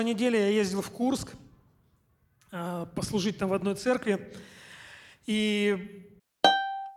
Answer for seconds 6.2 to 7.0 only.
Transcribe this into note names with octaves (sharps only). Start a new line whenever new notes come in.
G5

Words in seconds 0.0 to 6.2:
неделе я ездил в Курск а, послужить там в одной церкви. И